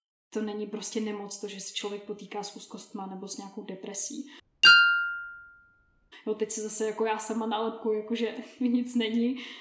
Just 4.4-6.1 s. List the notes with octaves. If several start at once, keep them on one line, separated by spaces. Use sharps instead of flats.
F6 G6 F7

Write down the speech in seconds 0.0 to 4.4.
To není prostě nemoc, to, že se člověk potýká s úzkostma nebo s nějakou depresí.